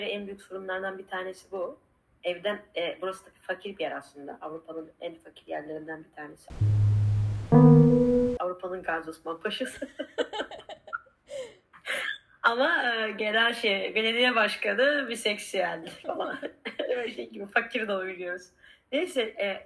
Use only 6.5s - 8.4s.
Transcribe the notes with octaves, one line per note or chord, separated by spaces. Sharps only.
G#2
D#3 A#3 B3 A#4
B4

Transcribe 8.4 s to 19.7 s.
Avrupa'nın Gazi Osman Paşası. Ama e, genel şey belediye başkanı biseksüel falan. Öyle şey gibi fakir de olabiliyoruz. Neyse e,